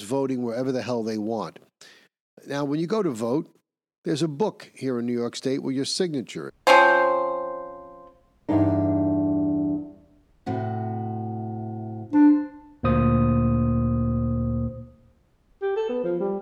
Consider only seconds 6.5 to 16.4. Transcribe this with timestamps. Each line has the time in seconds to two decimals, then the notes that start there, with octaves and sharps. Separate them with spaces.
6.67 F3 C4 C#4 C5
8.49 E2 G2 D4 D#4
10.46 A2 C3 F#4
12.13 D4 C5
12.83 D2 A#2 A#3 C5 D#6
15.62 G4
15.76 A4
15.89 B3
16.04 F3
16.20 G3